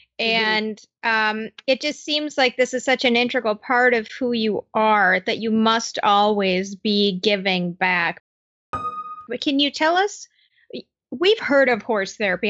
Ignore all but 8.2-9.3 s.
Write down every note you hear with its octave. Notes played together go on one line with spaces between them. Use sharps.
D#6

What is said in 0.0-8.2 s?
Mm-hmm. And um, it just seems like this is such an integral part of who you are that you must always be giving back.